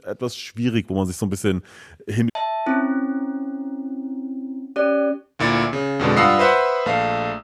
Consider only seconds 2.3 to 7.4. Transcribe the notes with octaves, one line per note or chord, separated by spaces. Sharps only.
E5 A5
C4 C#4 E4
C#4 G4 D5
D2 A#2 E4 A6
C#3
F2 B2 D3 G#3
G2 F4 F#5 D#6 E6 C7
B4 C5 E5 F#5
A#1 A3 F5